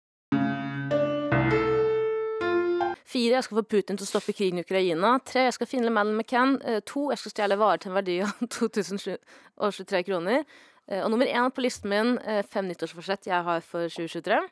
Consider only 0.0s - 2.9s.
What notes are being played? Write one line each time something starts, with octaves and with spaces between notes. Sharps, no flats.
C#3
D4
C2
A4
F4
G5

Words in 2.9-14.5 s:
Fire, jeg skal få Putin til å stoppe krigen i Ukraina. Tre, jeg skal finne Madeleine McCann. Eh, to, jeg skal stjele varer til en verdi av 2023 kroner. Eh, og nummer én på listen min, eh, fem nyttårsforsett jeg har for 2023.